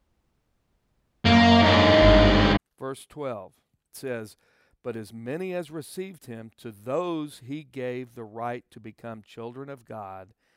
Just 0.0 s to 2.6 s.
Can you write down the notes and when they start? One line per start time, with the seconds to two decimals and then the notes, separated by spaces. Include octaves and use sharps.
1.25 F#2 A#3
1.61 G#2 D4
2.02 G1